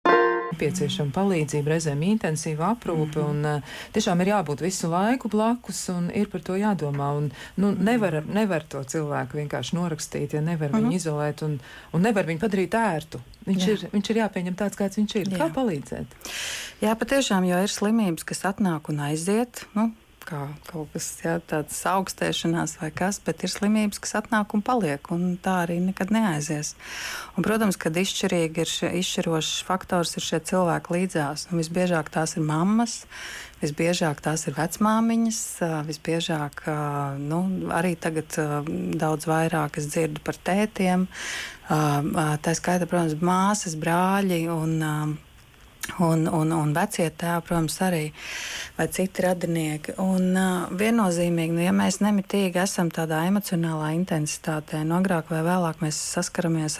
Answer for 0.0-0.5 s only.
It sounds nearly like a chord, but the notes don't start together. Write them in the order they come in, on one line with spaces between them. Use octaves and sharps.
F4 G4 A#4